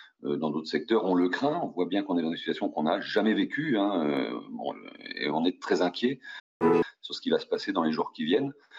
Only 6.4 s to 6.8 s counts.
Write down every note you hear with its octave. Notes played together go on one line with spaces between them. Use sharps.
E3 B3 F#4 G#4 A4